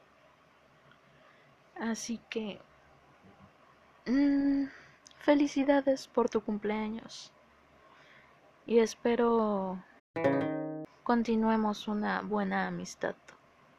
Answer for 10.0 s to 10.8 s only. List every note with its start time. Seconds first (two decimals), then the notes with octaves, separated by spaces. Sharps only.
10.16 E3
10.24 C#3
10.33 D#4
10.41 D#3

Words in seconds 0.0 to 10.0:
Así que, mm, felicidades por tu cumpleaños. Y espero